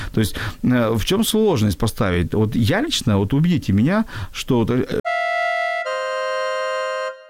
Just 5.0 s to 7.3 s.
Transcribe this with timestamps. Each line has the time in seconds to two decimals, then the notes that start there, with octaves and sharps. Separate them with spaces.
5.06 E5 F5
5.85 C5 D#5 F6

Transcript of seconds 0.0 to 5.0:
То есть в чем сложность поставить? Вот я лично, вот убедите меня, что,